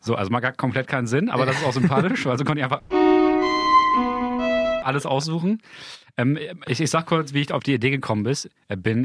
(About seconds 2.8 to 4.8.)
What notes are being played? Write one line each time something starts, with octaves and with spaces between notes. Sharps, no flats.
D#4 F#4
C6 B6
B3
E5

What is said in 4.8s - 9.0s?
alles aussuchen. Ähm, ich, ich sag kurz, wie ich auf die Idee gekommen äh, bin.